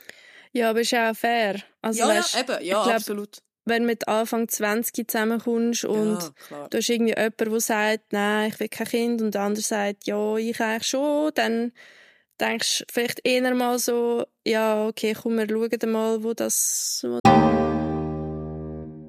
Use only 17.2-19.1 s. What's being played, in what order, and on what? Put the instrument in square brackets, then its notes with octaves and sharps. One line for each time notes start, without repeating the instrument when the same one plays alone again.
[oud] D#2 G4